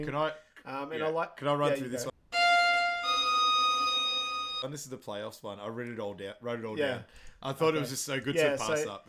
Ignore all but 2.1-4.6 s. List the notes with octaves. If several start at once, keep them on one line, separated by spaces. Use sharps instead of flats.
F5
D#6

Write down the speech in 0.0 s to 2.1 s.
Can I? Um, and yeah. I like. Can I run yeah, through this go.